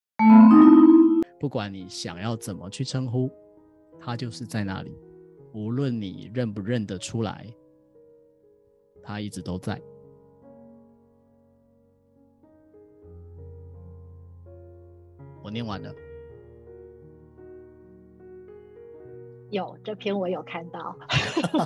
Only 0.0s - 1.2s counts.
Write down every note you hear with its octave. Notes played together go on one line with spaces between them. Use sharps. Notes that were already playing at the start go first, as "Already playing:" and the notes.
A3
B3
C4
D#4
E4